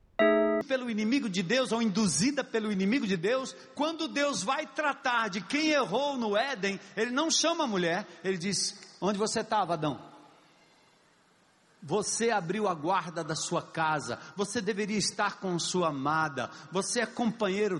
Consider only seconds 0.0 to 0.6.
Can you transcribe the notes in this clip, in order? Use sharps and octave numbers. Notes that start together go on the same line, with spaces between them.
A3 D#4 G#4 E5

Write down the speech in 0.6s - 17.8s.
pelo inimigo de Deus ou induzida pelo inimigo de Deus, quando Deus vai tratar de quem errou no Éden, ele não chama a mulher, ele diz: Onde você estava, Adão? Você abriu a guarda da sua casa, você deveria estar com sua amada, você é companheiro